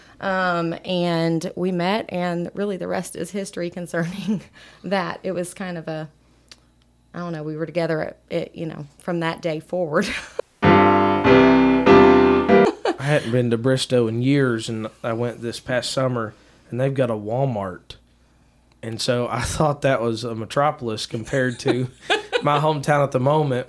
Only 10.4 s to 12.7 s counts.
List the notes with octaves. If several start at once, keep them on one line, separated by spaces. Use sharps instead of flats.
G2 D3 G3 C4 F4
C2 C3 E3
E2 C3 G3 D4 F4
E3 G3 A#3